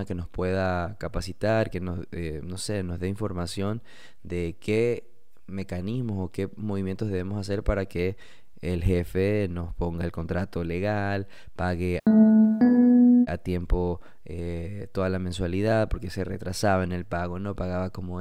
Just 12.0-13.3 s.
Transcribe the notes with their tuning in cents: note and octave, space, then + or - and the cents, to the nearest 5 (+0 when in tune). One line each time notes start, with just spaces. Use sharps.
A3 -15
B3 -15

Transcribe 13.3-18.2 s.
a tiempo eh, toda la mensualidad porque se retrasaba en el pago, no pagaba como